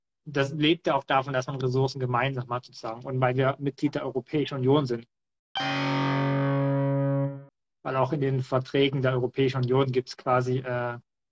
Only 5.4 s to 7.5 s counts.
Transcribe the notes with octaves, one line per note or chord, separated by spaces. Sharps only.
C#3 G5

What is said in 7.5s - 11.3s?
Weil auch in den Verträgen der Europäischen Union gibt es quasi äh,